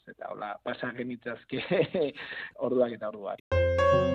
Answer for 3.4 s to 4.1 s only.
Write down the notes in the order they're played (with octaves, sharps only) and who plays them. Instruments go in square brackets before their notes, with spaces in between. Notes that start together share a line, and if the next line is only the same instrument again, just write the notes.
[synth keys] F2 [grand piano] C5
[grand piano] C#5
[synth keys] C#3 F#3 C4